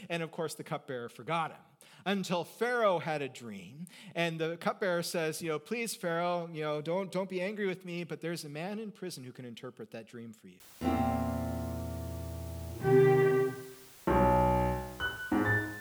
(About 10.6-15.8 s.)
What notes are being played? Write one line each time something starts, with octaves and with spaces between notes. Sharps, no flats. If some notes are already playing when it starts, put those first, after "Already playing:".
E2 A#2 C4
C3 D#3 G4
B1
F#6
G#2
A6